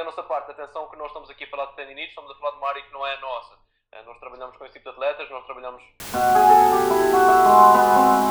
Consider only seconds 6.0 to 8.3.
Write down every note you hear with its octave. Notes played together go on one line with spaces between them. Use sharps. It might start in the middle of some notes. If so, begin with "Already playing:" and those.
B2
G#4
A4
G4
E4
F#4
E5
G#3
B3
C4